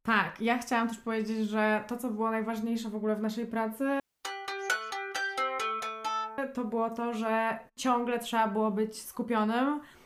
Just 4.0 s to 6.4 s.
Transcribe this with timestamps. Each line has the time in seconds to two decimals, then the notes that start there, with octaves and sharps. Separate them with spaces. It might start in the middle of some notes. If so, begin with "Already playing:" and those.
4.25 G4 F#6
4.48 G4
4.70 A3 F#6
4.92 G4
5.15 G4 G6
5.38 C4
5.60 A3
5.82 A3
6.05 A4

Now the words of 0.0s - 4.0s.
Tak, ja chciałam też powiedzieć, że to, co było najważniejsze w ogóle w naszej pracy,